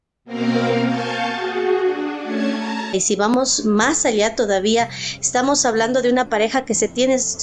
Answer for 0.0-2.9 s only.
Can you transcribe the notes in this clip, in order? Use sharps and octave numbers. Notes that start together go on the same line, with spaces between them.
B2 A#3 C4 A#4 F5
F5 G#5 A5 C#6 G6 A6
F#4 G#4
D4
A3 C#4 A5 G#6
A5 A#5